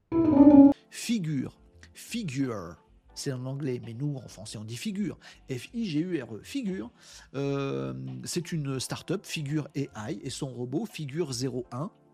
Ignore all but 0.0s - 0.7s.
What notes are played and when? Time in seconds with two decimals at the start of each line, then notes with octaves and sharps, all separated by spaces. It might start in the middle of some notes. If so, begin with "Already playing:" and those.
0.12 E4
0.24 D#4
0.33 C#4
0.36 D4
0.50 C#4